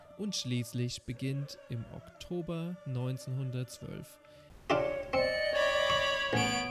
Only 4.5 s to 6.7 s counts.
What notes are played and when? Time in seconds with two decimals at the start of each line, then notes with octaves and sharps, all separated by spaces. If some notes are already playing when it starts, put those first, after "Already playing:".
4.70 D4 F4 G4 C#5
5.13 C4 D5 D#5 G5 C#7
5.55 C#5 B5 D6
5.90 C#6
6.33 A1 B3 D7